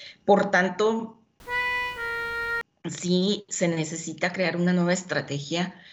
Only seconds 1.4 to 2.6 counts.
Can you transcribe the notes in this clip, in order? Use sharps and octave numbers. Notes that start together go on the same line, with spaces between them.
B4
A#4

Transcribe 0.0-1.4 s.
Por tanto,